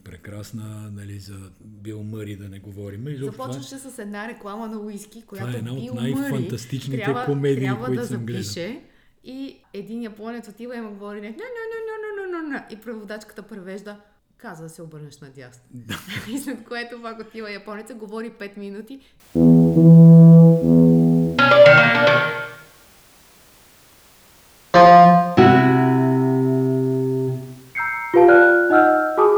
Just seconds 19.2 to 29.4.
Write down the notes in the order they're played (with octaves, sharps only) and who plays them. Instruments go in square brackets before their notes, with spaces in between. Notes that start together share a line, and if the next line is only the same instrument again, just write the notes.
[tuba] E2
E3
E2
[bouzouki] C#4
D5
D#3
A#3
D4
D#3
[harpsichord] F3
[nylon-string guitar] C3 E4 F#4
[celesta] A#5 E6 G6 C7 C#7
F4 G4 B4 F5 A5
F4 D5 G5 F6 F#6
D#4 D#5 F#5 E6 F6 G6
F#4 G#4 G#5 A5 D6 D#6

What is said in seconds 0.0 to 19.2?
прекрасна, нали, за Бил Мъри да не говорим. И Започваше това... с една реклама на уиски, която това е една от най-фантастичните комедии, трябва които да съм запише. И един японец отива и му говори не, не, не, не, не, не, не, и преводачката превежда каза да се обърнеш надясно. и след което пак отива японеца, говори 5 минути